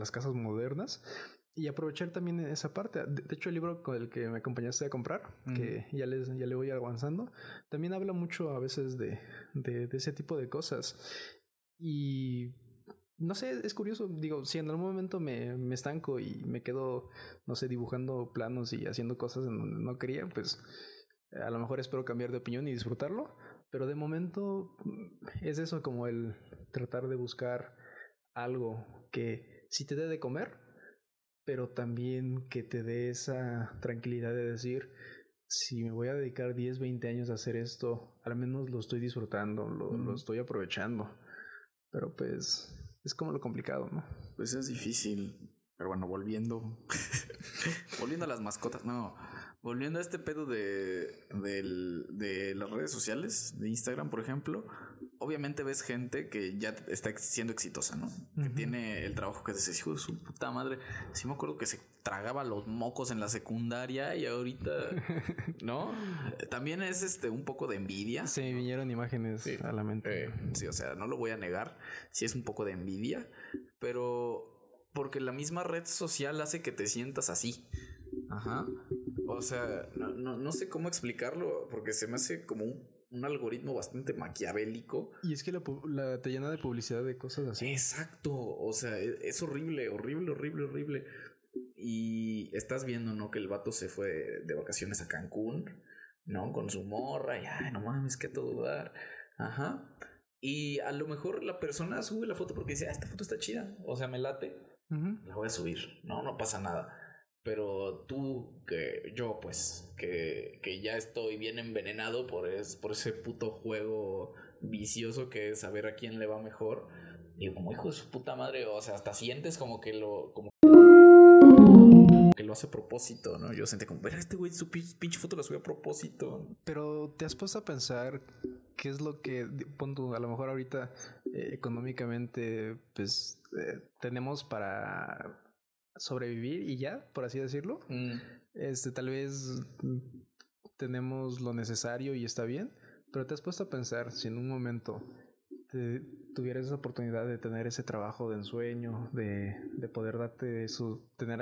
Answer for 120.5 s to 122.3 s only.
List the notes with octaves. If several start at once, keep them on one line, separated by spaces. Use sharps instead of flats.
D#4
F4
C#4
C4
G#3
G3
A#3
F3
F3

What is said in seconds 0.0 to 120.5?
las casas modernas y aprovechar también esa parte. De, hecho, el libro con el que me acompañaste a comprar, que ya, les, ya le voy avanzando, también habla mucho a veces de, de, de ese tipo de cosas. Y no sé, es curioso. Digo, si en algún momento me, me, estanco y me quedo, no sé, dibujando planos y haciendo cosas en donde no quería, pues a lo mejor espero cambiar de opinión y disfrutarlo. Pero de momento es eso como el tratar de buscar algo que sí te dé de comer, pero también que te dé esa tranquilidad de decir, si me voy a dedicar 10, 20 años a hacer esto, al menos lo estoy disfrutando, lo, lo estoy aprovechando. Pero pues es como lo complicado, ¿no? Pues es difícil. Pero bueno, volviendo. volviendo a las mascotas. No. Volviendo a este pedo de, de las redes sociales, de Instagram, por ejemplo. Obviamente ves gente que ya está siendo exitosa, ¿no? Que tiene el trabajo que dices, hijo de su puta madre. Sí me acuerdo que se tragaba los mocos en la secundaria y ahorita, ¿no? También es este un poco de envidia. Sí, vinieron imágenes a la mente. Eh, sí, o sea, no lo voy a negar. Sí es un poco de envidia, pero porque la misma red social hace que te sientas así. Ajá. O sea, no, sé cómo explicarlo, porque se me hace como un, algoritmo bastante maquiavélico. Y es que la, te llena de publicidad de cosas así. Exacto. O sea, es, es, horrible, horrible, horrible, horrible. Y estás viendo, ¿no? Que el vato se fue de vacaciones a Cancún, ¿no? Con su morra y, ay, no mames, que todo dar. Ajá. Y a lo mejor la persona sube la foto porque dice, ah, esta foto está chida. O sea, me late la voy a subir, no, no pasa nada. Pero tú, que yo, pues, que, que ya estoy bien envenenado por, es, por ese puto juego vicioso que es saber a quién le va mejor. Digo, como hijo de su puta madre, o sea, hasta sientes como que lo, como